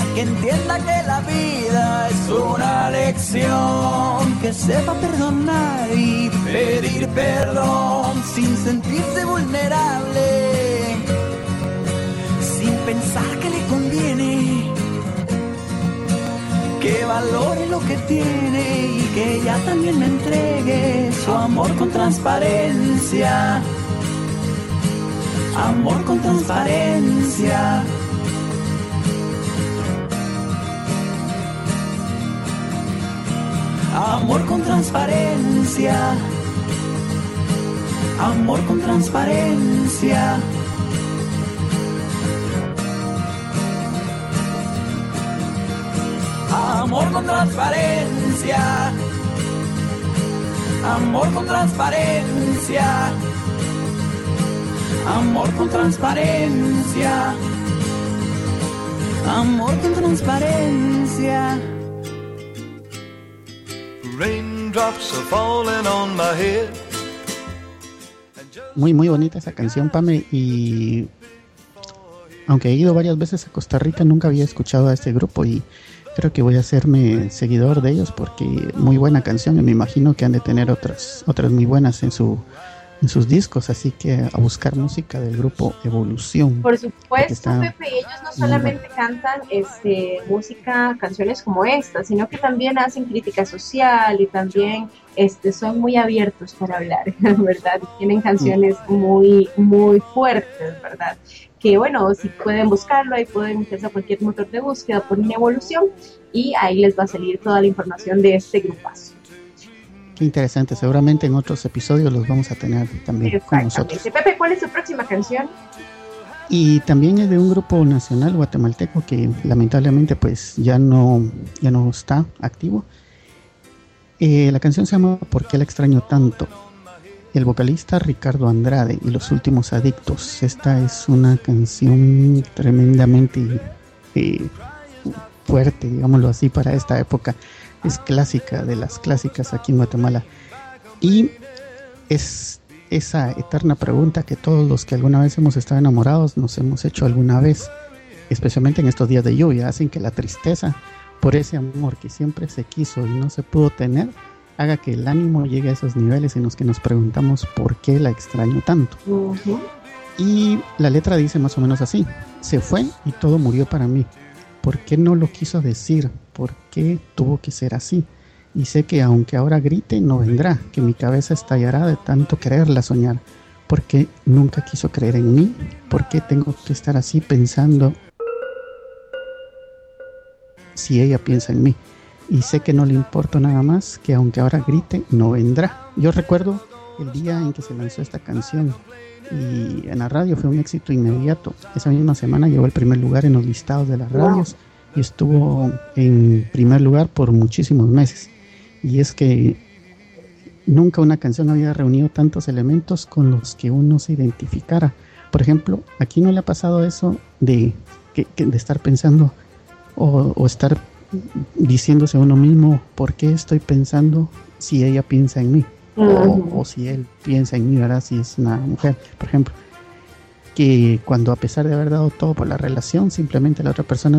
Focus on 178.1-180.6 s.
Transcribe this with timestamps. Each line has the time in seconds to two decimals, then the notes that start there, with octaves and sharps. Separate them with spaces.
178.20 A#4
178.27 B4
178.42 C5
179.13 C5
180.00 C5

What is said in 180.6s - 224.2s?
si ella piensa en mí? Y sé que no le importa nada más, que aunque ahora grite, no vendrá. Yo recuerdo el día en que se lanzó esta canción y en la radio fue un éxito inmediato. Esa misma semana llegó el primer lugar en los listados de las radios y estuvo en primer lugar por muchísimos meses. Y es que nunca una canción había reunido tantos elementos con los que uno se identificara. Por ejemplo, aquí no le ha pasado eso de, de estar pensando o, estar diciéndose a uno mismo por qué estoy pensando si ella piensa en mí o, o, si él piensa en mí, ¿verdad? Si es una mujer, por ejemplo que cuando a pesar de haber dado todo por la relación, simplemente la otra persona